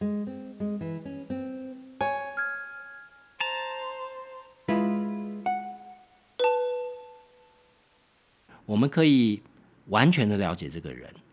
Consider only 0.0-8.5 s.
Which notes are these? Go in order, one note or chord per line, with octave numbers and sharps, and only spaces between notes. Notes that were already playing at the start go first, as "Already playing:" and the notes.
G#3
C4
G#3
E3
C#4
C4
C#5 G#5
F6 G#6
C5 A5 A#5
G#3 E4 F4 B4
F#5
B4 A5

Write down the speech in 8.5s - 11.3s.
我们可以完全的了解这个人。